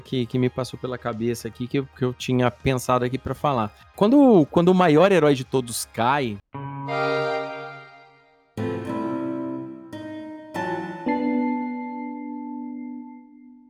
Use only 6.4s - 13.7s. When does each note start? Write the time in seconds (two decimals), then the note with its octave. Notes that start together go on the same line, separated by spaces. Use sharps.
6.54 C#3
6.88 G4 A#4 D#5 F5 G5
8.57 B2 E3 F3 A3 C4
8.85 C3 G3 E4
9.93 D#4
10.54 E3 F#3 F4 F#5 A5
11.06 B3 D4 A5 C7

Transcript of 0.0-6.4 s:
que, que me passou pela cabeça aqui, que eu, que eu tinha pensado aqui para falar. Quando, quando o maior herói de todos cai,